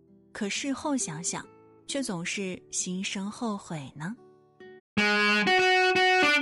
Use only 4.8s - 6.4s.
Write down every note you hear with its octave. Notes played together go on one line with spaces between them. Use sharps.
G#3
F#4
F#4
F#4
D4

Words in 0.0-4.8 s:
可事后想想，却总是心生后悔呢？